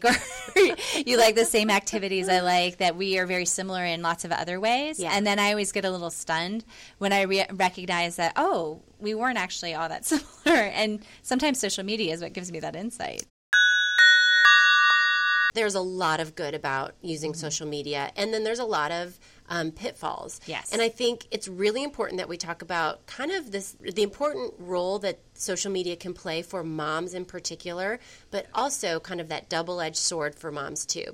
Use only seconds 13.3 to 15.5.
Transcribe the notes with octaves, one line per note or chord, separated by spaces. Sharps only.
F#6 G#6
F#6 A#6
D6 G#6
D6